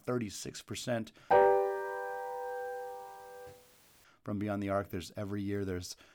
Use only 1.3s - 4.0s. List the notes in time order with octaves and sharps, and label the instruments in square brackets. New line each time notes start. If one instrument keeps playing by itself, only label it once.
[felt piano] G4 B4 D5 G5 A#5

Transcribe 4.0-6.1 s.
from beyond the arc. There's every year there's